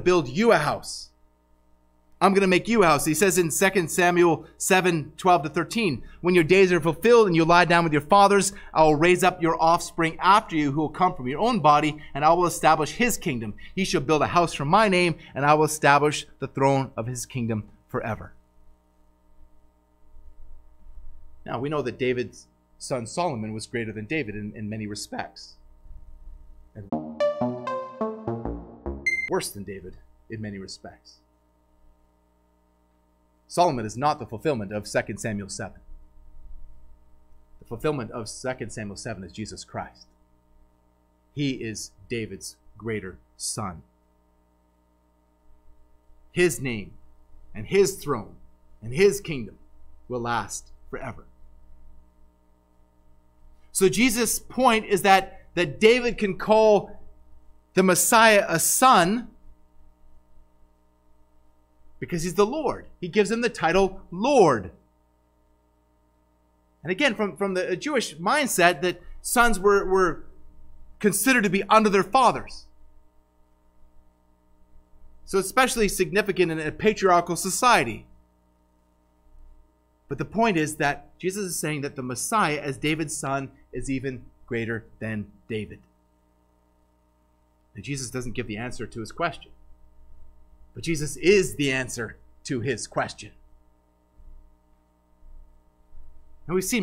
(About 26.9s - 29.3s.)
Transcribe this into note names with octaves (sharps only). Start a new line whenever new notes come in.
D#2
D5
B2
C5
A3
A#2
A#1
C#2
C7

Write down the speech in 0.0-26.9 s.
build you a house. I'm going to make you a house. He says in 2 Samuel 7 12 to 13, When your days are fulfilled and you lie down with your fathers, I will raise up your offspring after you who will come from your own body, and I will establish his kingdom. He shall build a house for my name, and I will establish the throne of his kingdom forever. Now, we know that David's son Solomon was greater than David in, in many respects, and